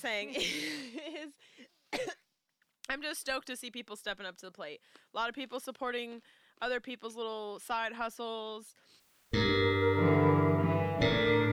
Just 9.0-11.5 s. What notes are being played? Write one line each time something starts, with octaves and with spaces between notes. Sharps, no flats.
G2 A#4
D3 E3
E3
A2 D4 A#4